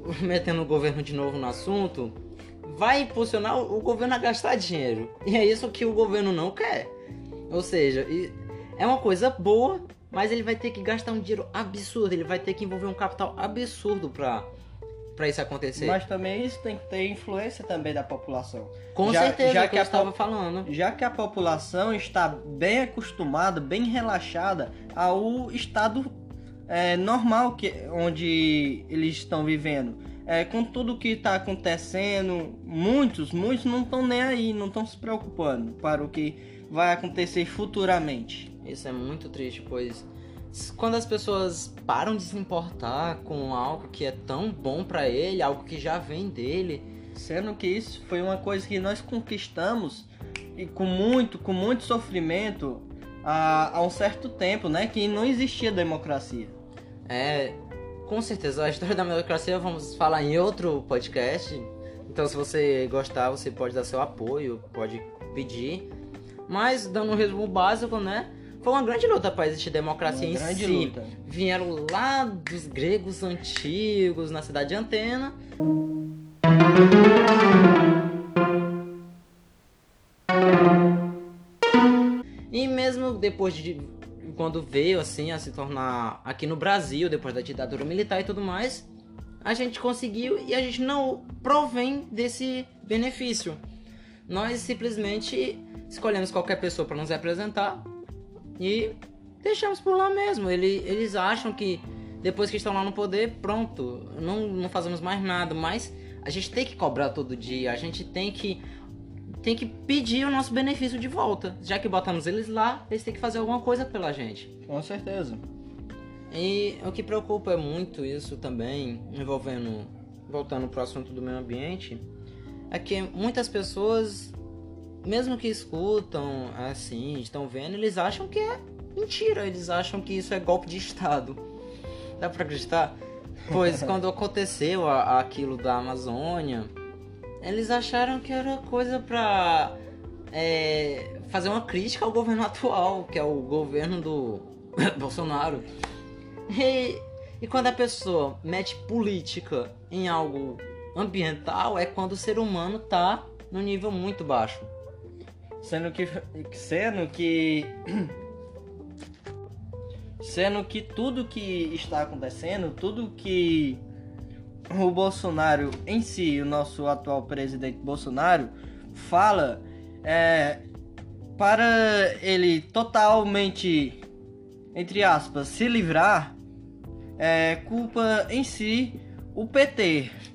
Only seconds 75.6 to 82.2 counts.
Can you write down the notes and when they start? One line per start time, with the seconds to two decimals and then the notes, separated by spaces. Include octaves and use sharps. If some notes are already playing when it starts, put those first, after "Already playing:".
Already playing: D#3 D#4
76.44 E3 E4
76.60 F3 F4
76.75 F#3 F#4
76.92 G#3 G#4
77.04 A3 A4
77.16 A#3 A#4
77.27 A3 A4
77.40 G3 G4
77.52 F#3 F#4
77.63 F3 F4
77.76 E3 E4
78.36 F3 F4
80.29 F#3 F#4
80.42 F#3 F#4
80.49 E4
80.53 F3 F4
80.65 F3 F4
81.63 A#4
81.74 B3 B4